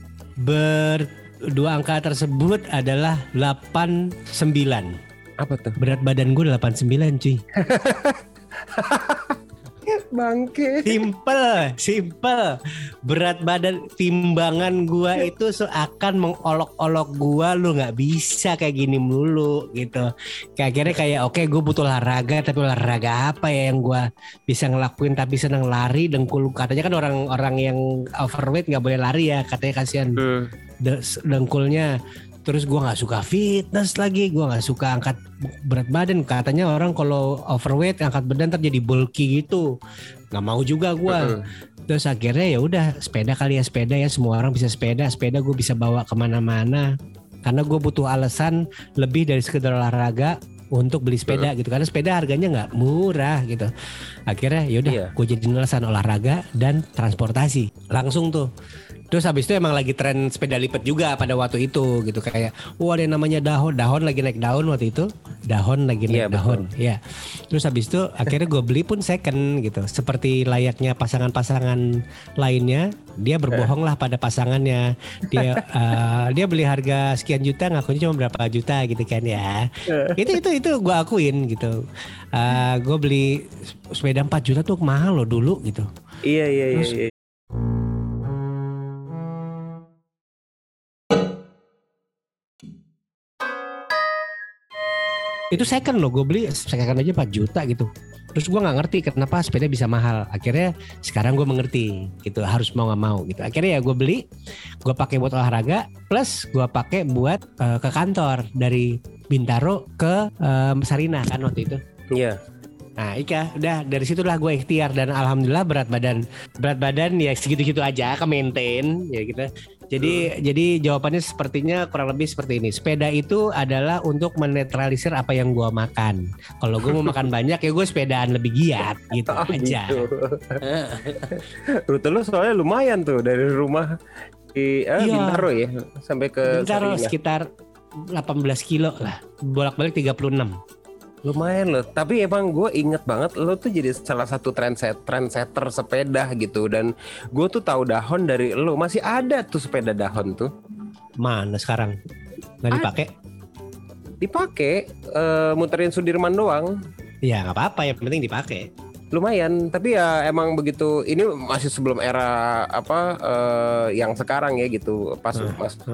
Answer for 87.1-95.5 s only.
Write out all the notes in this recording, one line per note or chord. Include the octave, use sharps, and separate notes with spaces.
A#1
C#3
E3
F#2 G#4 B4 D#5 E5
B3 C#4 C5
D#5 B5 G#6 A#6
D#5 C6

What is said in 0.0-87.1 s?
Ber dua angka tersebut adalah 89. Apa tuh? Berat badan gue 89 cuy. Bangke. Simple, simple. Berat badan timbangan gua itu seakan mengolok-olok gua lu nggak bisa kayak gini melulu gitu. Kayak akhirnya kayak oke gue butuh olahraga tapi olahraga apa ya yang gua bisa ngelakuin tapi seneng lari dengkul katanya kan orang-orang yang overweight nggak boleh lari ya katanya kasihan Hmm. de- dengkulnya terus gua nggak suka fitness lagi gua nggak suka angkat berat badan. Katanya orang kalau overweight angkat badan ntar jadi bulky gitu. Nggak mau juga Mm-mm. terus akhirnya ya udah sepeda kali ya sepeda ya. Semua orang bisa sepeda sepeda gue bisa bawa ke mana-mana. Karena gue butuh alasan lebih dari sekedar olahraga untuk beli sepeda gitu. Karena sepeda harganya nggak murah gitu. Akhirnya ya udah Iya. gue jadi alasan olahraga dan transportasi. Langsung tuh Terus habis itu emang lagi tren sepeda lipat juga pada waktu itu gitu. Kayak wah ada yang namanya dahon. Dahon lagi naik daun waktu itu. Dahon lagi naik Iya, betul. dahon ya terus habis itu akhirnya gue beli pun second gitu. Seperti layaknya pasangan-pasangan lainnya dia berbohong lah pada pasangannya. Dia eh, dia beli harga sekian juta ngakunya cuma berapa juta gitu kan ya. Itu itu itu gue akuin gitu. Eh gue beli sepeda 4 juta tuh mahal loh dulu gitu Iya iya iya. Terus iya.